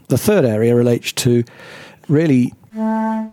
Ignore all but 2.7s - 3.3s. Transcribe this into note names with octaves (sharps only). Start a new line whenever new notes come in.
A3